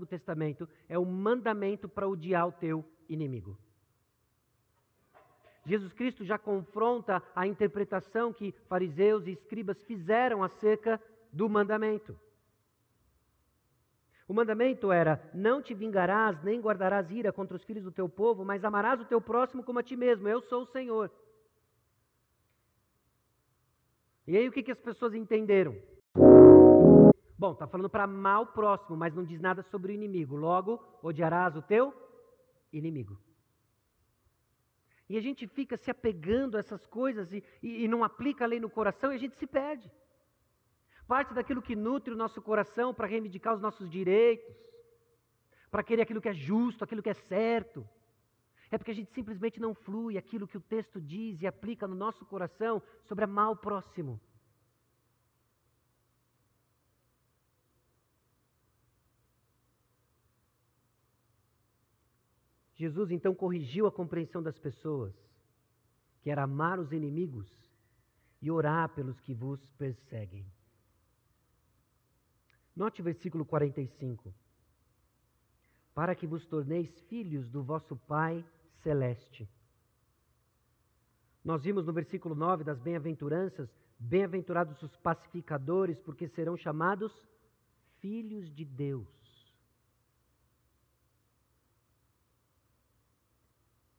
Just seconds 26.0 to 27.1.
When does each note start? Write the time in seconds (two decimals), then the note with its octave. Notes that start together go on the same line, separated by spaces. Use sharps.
26.16 F#2 C#3 F#3 B3 D#4
26.77 E2 C#3 G#3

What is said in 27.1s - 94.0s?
Bom, está falando para amar o próximo, mas não diz nada sobre o inimigo. Logo, odiarás o teu inimigo. E a gente fica se apegando a essas coisas e, e, e não aplica a lei no coração e a gente se perde. Parte daquilo que nutre o nosso coração para reivindicar os nossos direitos para querer aquilo que é justo, aquilo que é certo. É porque a gente simplesmente não flui aquilo que o texto diz e aplica no nosso coração sobre amar o próximo. Jesus então corrigiu a compreensão das pessoas, que era amar os inimigos e orar pelos que vos perseguem. Note o versículo 45 para que vos torneis filhos do vosso Pai celeste. Nós vimos no versículo 9 das bem-aventuranças Bem-aventurados os pacificadores, porque serão chamados filhos de Deus.